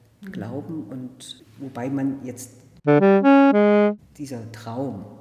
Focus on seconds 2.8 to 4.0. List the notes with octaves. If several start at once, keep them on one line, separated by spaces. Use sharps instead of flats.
D3
G3
C#4
G#3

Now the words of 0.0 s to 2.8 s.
glauben und wobei man jetzt